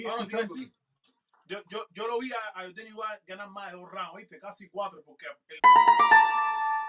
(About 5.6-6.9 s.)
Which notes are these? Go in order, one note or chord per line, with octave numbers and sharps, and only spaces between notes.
B5
A#5
A#5
D6
A5